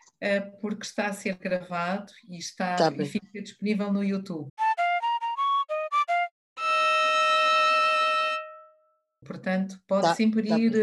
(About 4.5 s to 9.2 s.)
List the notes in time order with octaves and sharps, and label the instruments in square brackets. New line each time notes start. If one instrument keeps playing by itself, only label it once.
[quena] A5
F5
A#5
A#5
C#6
D#5
D6
F5
[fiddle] D#5 E6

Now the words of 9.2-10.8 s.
Portanto, pode tá, sempre tá ir bem.